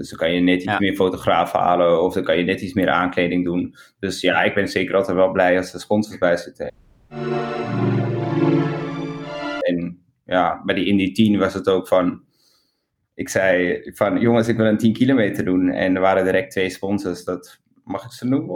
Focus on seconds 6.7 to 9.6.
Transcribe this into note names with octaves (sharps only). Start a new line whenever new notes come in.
D3 A#3 D4 F4 F#4 E6
A#2 C#3 E3 G3 F4
D3 E3 C#4 E4 F4 A4
D6
D4 D5 E5 F5 B5 F6